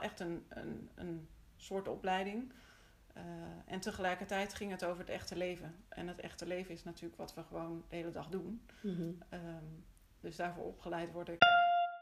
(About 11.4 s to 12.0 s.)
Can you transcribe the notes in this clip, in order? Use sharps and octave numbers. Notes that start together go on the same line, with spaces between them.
F5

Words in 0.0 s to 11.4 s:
echt een, een, een soort opleiding. En tegelijkertijd ging het over het echte leven. En het echte leven is natuurlijk wat we gewoon de hele dag doen. Mhm. Ehm, dus daarvoor opgeleid worden